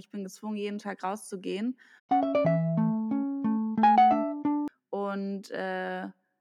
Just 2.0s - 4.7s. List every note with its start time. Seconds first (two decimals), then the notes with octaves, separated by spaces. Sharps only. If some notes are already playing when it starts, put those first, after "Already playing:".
2.11 C#4 F#5
2.23 E5
2.35 D5
2.45 E3 E5
2.77 A3
3.11 C#4
3.44 A3
3.77 A3
3.83 G#5
3.98 F#5
4.11 D4 E5
4.45 D4